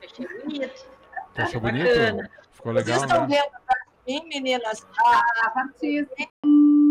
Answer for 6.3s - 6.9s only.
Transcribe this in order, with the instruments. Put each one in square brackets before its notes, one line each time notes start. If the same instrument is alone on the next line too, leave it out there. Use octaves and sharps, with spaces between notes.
[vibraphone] D4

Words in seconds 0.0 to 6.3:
Achei bonito. Achou bonito? Bacana. Ficou legal, Vocês estão né? vendo para mim, meninas, a,